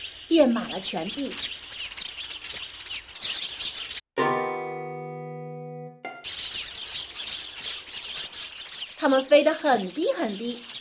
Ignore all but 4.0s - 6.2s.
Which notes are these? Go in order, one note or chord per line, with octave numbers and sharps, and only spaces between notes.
D#3 B3 C4 F4 G4 A#4
F5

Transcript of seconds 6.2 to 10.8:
它们飞得很低很低，